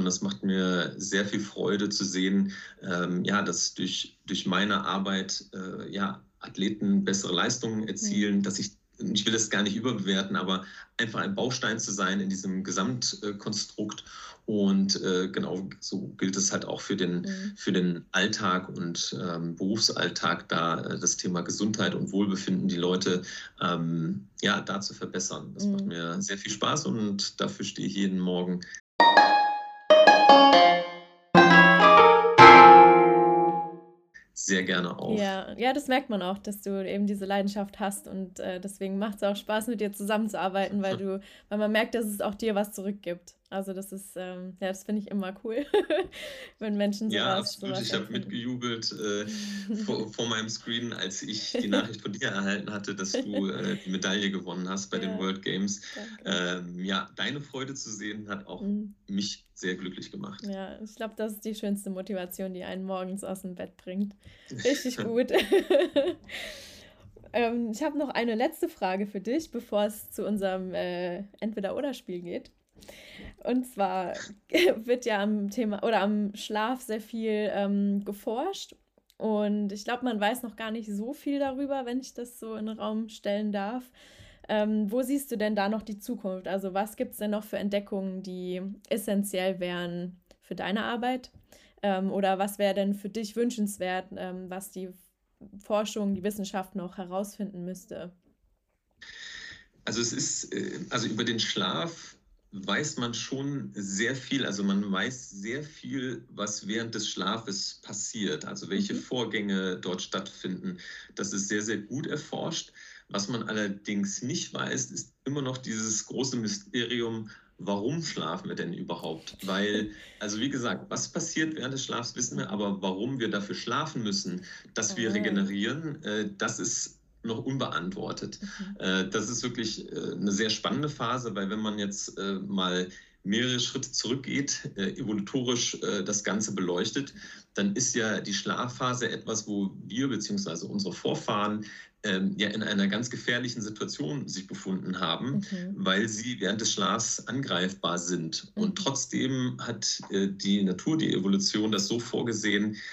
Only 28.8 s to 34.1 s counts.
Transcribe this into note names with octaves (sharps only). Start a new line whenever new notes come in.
A#5
G#5
D#5
G#5
C#4
F3
F3 C5 G5
E4 C#5
G#4 D#5 D6
A4 A#4
E3 F3 C4 A4 A#4 G#5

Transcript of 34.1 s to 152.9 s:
sehr gerne auf. Ja, ja, das merkt man auch, dass du eben diese Leidenschaft hast und äh, deswegen macht es auch Spaß, mit dir zusammenzuarbeiten, weil du, weil man merkt, dass es auch dir was zurückgibt. Also das ist, ähm, ja, das finde ich immer cool, wenn Menschen sowas Ja, absolut. Sowas ich habe mitgejubelt äh, vor, vor, meinem Screen, als ich die Nachricht von dir erhalten hatte, dass du äh, die Medaille gewonnen hast bei ja, den World Games. Ähm, ja, deine Freude zu sehen hat auch mhm. mich sehr glücklich gemacht. Ja, ich glaube, das ist die schönste Motivation, die einen morgens aus dem Bett bringt. Richtig gut. ähm, ich habe noch eine letzte Frage für dich, bevor es zu unserem äh, Entweder-Oder-Spiel geht. Und zwar wird ja am Thema oder am Schlaf sehr viel ähm, geforscht. Und ich glaube, man weiß noch gar nicht so viel darüber, wenn ich das so in den Raum stellen darf. Ähm, wo siehst du denn da noch die Zukunft? Also was gibt es denn noch für Entdeckungen, die essentiell wären für deine Arbeit? Ähm, oder was wäre denn für dich wünschenswert, ähm, was die Forschung, die Wissenschaft noch herausfinden müsste? Also es ist, äh, also über den Schlaf weiß man schon sehr viel. Also man weiß sehr viel, was während des Schlafes passiert, also welche mhm. Vorgänge dort stattfinden. Das ist sehr, sehr gut erforscht. Was man allerdings nicht weiß, ist immer noch dieses große Mysterium, warum schlafen wir denn überhaupt? Weil, also wie gesagt, was passiert während des Schlafs, wissen wir, aber warum wir dafür schlafen müssen, dass wir regenerieren, äh, das ist noch unbeantwortet. Mhm. Äh, das ist wirklich äh, eine sehr spannende Phase, weil wenn man jetzt äh, mal mehrere Schritte zurückgeht, evolutorisch das Ganze beleuchtet, dann ist ja die Schlafphase etwas, wo wir bzw. unsere Vorfahren ähm, ja in einer ganz gefährlichen Situation sich befunden haben, mhm. weil sie während des Schlafs angreifbar sind. Mhm. Und trotzdem hat äh, die Natur, die Evolution das so vorgesehen,